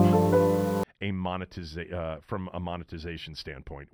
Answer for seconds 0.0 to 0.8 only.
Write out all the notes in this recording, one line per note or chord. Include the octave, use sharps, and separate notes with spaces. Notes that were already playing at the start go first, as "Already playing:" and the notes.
Already playing: G2 F3
A4
B4